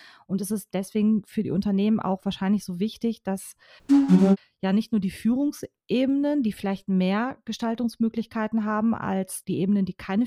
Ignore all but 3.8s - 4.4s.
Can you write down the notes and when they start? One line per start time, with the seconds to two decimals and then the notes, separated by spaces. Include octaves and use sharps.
3.89 C#4
4.09 F#3
4.19 G3